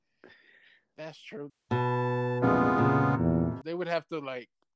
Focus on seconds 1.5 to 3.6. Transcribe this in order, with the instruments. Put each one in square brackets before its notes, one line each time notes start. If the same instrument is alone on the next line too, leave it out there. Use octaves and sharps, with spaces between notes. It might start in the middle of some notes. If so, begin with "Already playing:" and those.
[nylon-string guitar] B2 [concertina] A5
[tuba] A#1 [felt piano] F2 C3 E3 [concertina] G#3 B3 F4
[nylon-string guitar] A#2 [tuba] C#3
[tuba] E2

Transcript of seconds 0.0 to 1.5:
That's true.